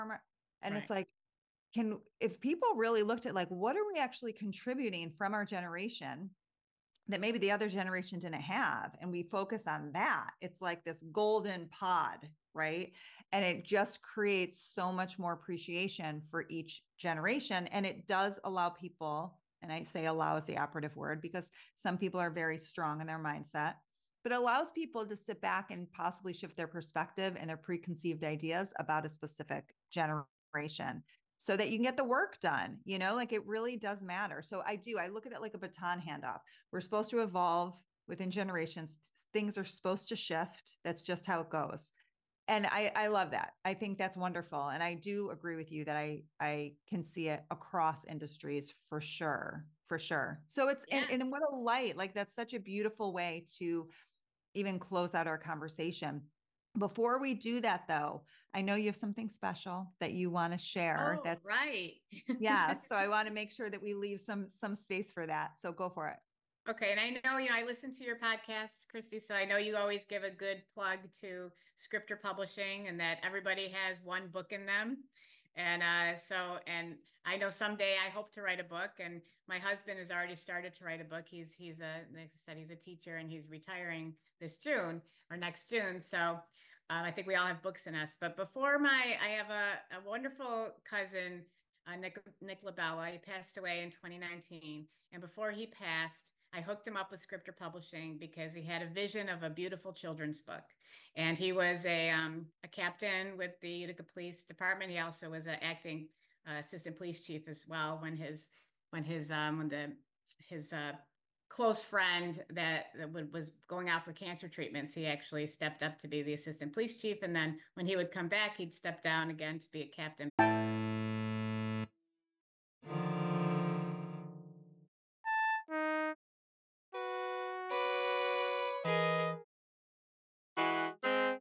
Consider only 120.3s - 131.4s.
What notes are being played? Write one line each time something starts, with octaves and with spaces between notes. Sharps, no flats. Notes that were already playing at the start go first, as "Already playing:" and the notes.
A2 E4 G5 A5
D3 D#3 F3
A5
D#4
F#4 B4
B4 C#5 B5 D6
E3 G#4 A#4 B4 D#5
E3 G#3 F#4
G#3 C4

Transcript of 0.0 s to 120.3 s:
and right. it's like can if people really looked at like what are we actually contributing from our generation that maybe the other generation didn't have and we focus on that it's like this golden pod right and it just creates so much more appreciation for each generation and it does allow people and i say allow is the operative word because some people are very strong in their mindset but allows people to sit back and possibly shift their perspective and their preconceived ideas about a specific generation so that you can get the work done. You know, like it really does matter. So I do, I look at it like a baton handoff. We're supposed to evolve within generations. Things are supposed to shift. That's just how it goes. And I, I love that. I think that's wonderful. And I do agree with you that I, I can see it across industries for sure, for sure. So it's, yeah. and, and what a light, like that's such a beautiful way to even close out our conversation before we do that, though, I know you have something special that you want to share. Oh, that's right. yeah. So I want to make sure that we leave some some space for that. So go for it. Okay. And I know, you know, I listen to your podcast, Christy. So I know you always give a good plug to Scriptor Publishing and that everybody has one book in them. And uh, so, and I know someday I hope to write a book. And my husband has already started to write a book. He's he's a like I said, he's a teacher and he's retiring this June or next June. So um, I think we all have books in us. But before my, I have a, a wonderful cousin, uh, Nick Nick Labella. He passed away in 2019, and before he passed, I hooked him up with Scriptor Publishing because he had a vision of a beautiful children's book. And he was a, um, a captain with the Utica Police Department. He also was an acting uh, assistant police chief as well when his when his um, when the his uh, close friend that, that was going out for cancer treatments. He actually stepped up to be the assistant police chief. And then when he would come back, he'd step down again to be a captain.